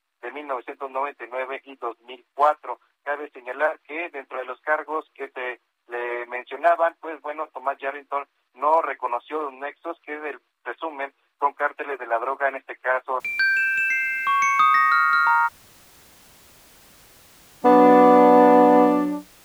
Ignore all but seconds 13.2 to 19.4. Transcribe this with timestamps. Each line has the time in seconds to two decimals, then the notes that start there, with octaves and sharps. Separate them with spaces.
13.25 D7
13.39 G6
13.57 E7
13.77 E7
13.90 C7
14.27 C#6
14.42 C#7
14.59 D#6
14.74 A#6
14.92 F6
15.13 F6
15.27 A#5
17.65 F#3 B3 D4